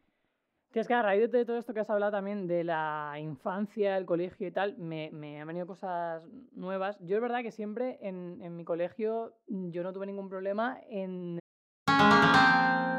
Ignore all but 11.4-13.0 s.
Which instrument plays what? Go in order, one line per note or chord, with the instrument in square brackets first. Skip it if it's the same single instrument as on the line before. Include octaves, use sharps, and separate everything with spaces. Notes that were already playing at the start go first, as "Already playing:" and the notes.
[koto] C#4
G#3
A#3
F3
C4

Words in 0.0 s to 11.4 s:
Tienes que a raíz de todo esto que has hablado también de la infancia, el colegio y tal, me, me han venido cosas nuevas. Yo es verdad que siempre en, en mi colegio yo no tuve ningún problema en